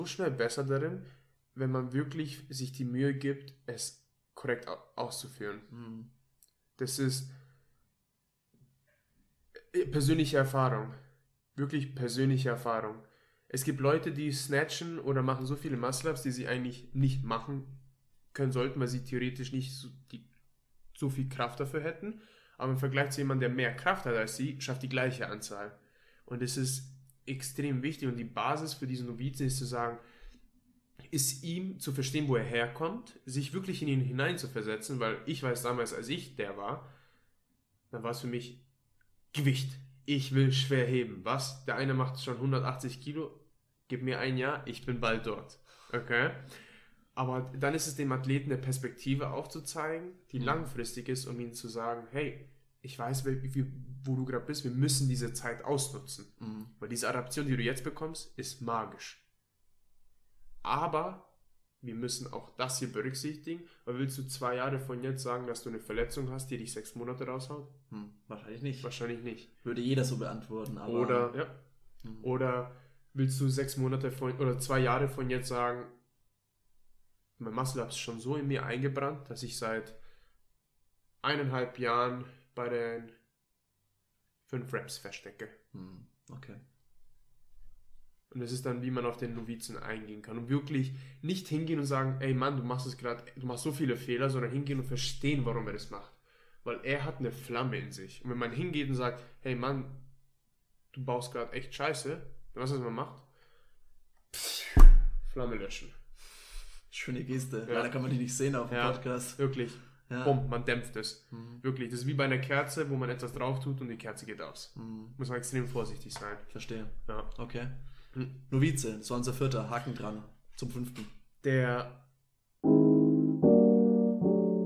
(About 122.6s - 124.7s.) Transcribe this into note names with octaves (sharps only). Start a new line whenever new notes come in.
D#3 G#3 C4 E4
G3 A#3 D4 F#4 A#4
F#3 A3 D4 G4